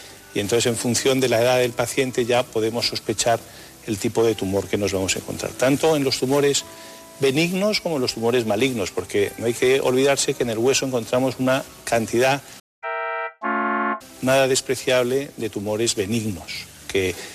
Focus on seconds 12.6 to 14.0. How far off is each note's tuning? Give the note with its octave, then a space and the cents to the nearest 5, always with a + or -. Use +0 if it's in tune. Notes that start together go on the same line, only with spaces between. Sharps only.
A#4 +0 E5 +0 G5 +0
A3 +0 C#4 +20 F4 +20